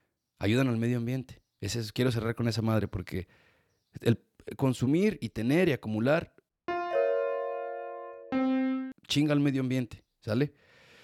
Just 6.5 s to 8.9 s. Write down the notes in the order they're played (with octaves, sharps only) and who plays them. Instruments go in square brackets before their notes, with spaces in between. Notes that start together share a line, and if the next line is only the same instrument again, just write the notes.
[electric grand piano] F4
[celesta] A#4 C#5 E5
[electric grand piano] C4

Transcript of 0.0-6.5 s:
ayudan al medio ambiente. Ese quiero cerrar con esa madre porque el consumir y tener y acumular